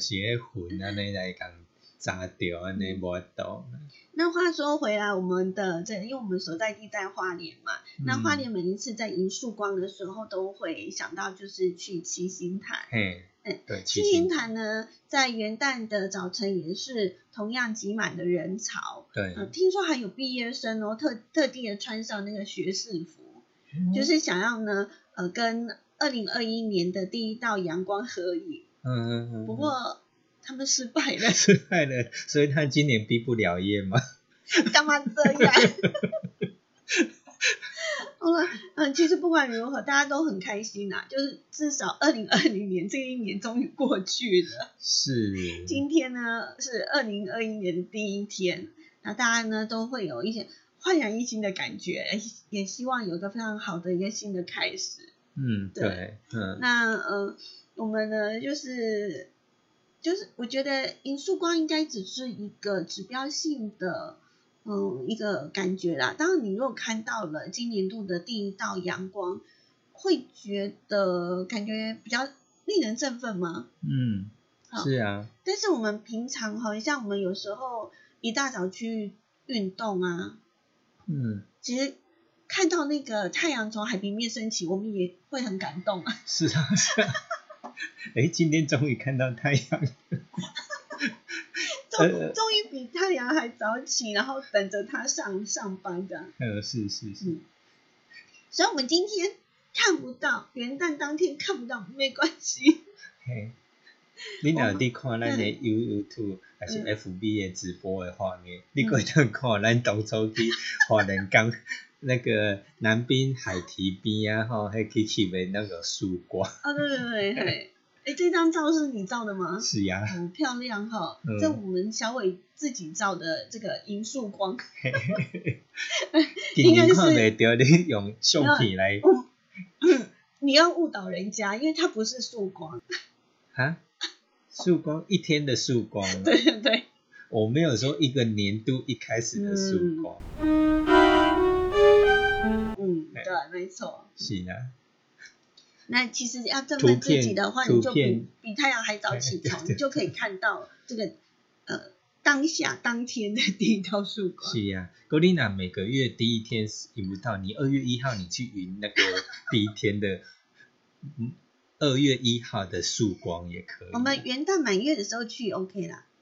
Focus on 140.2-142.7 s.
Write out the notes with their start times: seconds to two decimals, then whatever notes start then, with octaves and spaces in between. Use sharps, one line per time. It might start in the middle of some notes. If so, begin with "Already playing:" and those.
140.40 D#4
140.87 D#4 E4 F#4 F5 G5 B5
141.33 F#4
141.72 G#4 D5
142.06 G5
142.41 A3